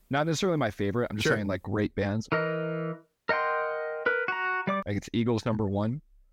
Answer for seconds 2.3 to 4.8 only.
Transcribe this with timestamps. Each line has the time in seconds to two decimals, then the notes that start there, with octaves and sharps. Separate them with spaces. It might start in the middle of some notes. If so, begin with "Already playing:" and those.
2.32 E3 A#4 D#5
3.29 A#4 D#5 F#5 G5 C6
4.06 A#4 B4
4.28 F#4 A#5
4.67 G3 D5 D6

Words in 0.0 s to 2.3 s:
Not necessarily my favorite. I'm just sure. saying like great bands.